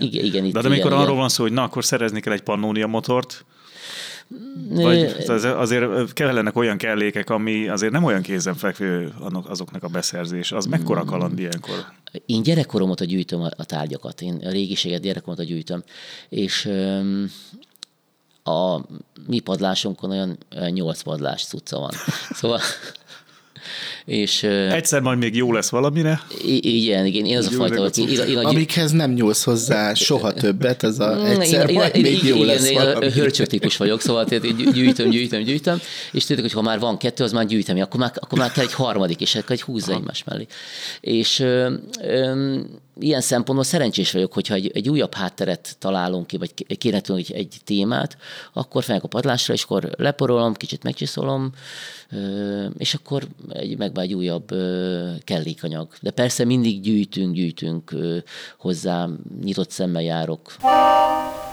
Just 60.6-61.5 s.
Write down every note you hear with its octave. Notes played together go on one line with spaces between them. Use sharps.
C4 D#4 D5